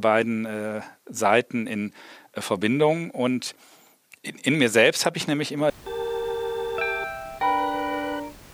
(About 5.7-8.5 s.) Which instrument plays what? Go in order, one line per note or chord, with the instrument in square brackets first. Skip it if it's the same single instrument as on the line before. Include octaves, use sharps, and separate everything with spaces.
[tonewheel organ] G4 A5 [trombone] A#4
[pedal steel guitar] E5 G5
[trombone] D4 [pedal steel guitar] A#4 [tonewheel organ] B4 F#6 [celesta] G5 B5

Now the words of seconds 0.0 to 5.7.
beiden Seiten in Verbindung. Und in, mir selbst habe ich nämlich immer